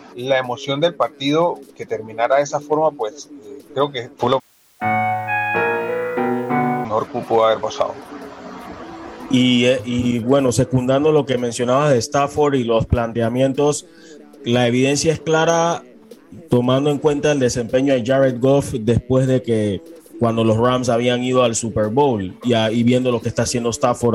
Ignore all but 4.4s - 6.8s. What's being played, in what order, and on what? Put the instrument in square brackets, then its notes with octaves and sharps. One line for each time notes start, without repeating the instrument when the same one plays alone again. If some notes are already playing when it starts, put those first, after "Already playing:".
[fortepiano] A2 [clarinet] F#5
[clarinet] G#5
[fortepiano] A#1 A#4
[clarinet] B4
[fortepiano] B2 A#4 G5
[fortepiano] B2 D3 B3 [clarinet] F#5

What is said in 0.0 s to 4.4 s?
la emoción del partido que terminara de esa forma, pues eh, creo que fue lo